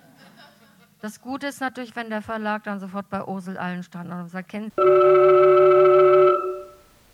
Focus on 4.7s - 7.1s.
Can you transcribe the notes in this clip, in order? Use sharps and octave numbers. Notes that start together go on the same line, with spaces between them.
F#4 D5 E6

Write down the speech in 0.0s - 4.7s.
Das Gute ist natürlich, wenn der Verlag dann sofort bei Ursel Allenstein und sagt, kennen